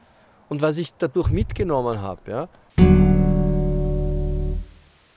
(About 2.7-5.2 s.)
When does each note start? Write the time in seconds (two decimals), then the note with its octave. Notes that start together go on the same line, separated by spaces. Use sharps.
2.78 D#1 D3 F#3